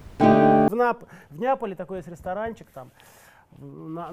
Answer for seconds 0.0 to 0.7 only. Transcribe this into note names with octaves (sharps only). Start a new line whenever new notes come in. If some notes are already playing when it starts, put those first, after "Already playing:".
D3 A3 D#4 G4 G5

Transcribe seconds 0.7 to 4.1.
в, Нап- в Неаполе такой есть ресторанчик там на,